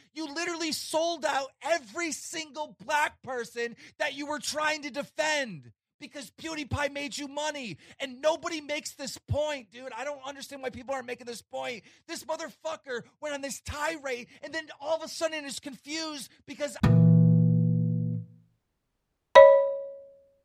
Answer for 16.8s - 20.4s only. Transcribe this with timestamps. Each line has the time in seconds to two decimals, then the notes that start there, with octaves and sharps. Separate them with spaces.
16.83 A#2 E3
19.35 C#5 D#5 B5